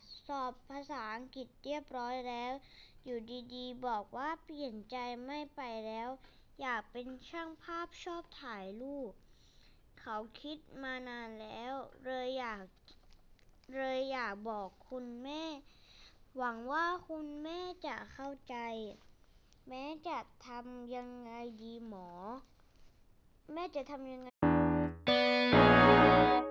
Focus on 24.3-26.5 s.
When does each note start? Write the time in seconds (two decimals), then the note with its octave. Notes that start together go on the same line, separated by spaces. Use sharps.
24.42 E2 D4
25.08 B3 D5
25.52 A#1 D#4 G#4 C#5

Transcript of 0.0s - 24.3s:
สอบภาษาอังกฤษเรียบร้อยแล้วอยู่ดีๆ บอกว่าเปลี่ยนใจไม่ไปแล้วอยากเป็นช่างภาพชอบถ่ายรูปเขาคิดมานานแล้วเลยอยากเลยอยากบอกคุณแม่หวังว่าคุณแม่จะเข้าใจแม่จะทำยังไงดีหมอ